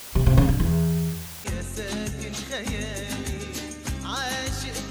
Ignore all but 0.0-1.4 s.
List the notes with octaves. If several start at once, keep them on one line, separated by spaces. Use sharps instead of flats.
C3
C3
C#3
D3
E2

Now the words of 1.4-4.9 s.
يا ساكن خيالي. عاشق